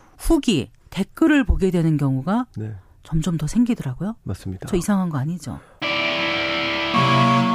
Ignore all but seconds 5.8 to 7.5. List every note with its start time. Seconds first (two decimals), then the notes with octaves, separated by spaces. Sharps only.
5.82 E4 D5
6.94 C3 F#3 A#3 C#6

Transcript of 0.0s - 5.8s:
후기 댓글을 보게 되는 경우가 네. 점점 더 생기더라고요. 맞습니다. 저 이상한 거 아니죠?